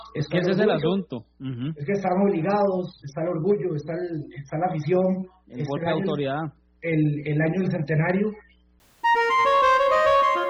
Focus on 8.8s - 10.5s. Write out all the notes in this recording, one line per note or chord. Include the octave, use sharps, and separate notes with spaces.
A#5
A#4
C6
C#5
C5
C#5
D#5
C#5
C6
F4